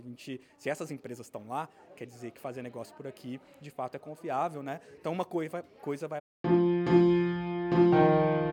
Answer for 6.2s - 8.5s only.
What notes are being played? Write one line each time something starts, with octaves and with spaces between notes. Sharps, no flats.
F3
F3
F3
D#3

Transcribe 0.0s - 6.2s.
a gente, se essas empresas estão lá, quer dizer que fazer negócio por aqui, de fato, é confiável, né? Então, uma coisa, coisa vai